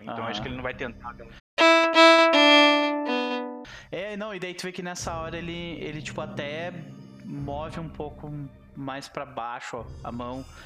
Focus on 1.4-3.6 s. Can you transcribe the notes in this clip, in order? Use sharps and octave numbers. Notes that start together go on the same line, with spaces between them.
E4
E4
D4
B3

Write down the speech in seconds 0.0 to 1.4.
Então ah. acho que ele não vai tentar.